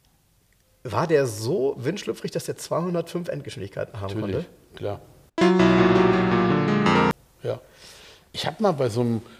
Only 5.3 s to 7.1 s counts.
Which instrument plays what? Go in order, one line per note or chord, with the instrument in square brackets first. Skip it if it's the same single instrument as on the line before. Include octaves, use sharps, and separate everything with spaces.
[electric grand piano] E4
F#3 F4
B1 E4
A#2 F#4
F#3 G4
F#3
A#2
D3
G#3
F2
A#4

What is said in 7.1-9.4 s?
Ja. Ich habe mal bei so einem,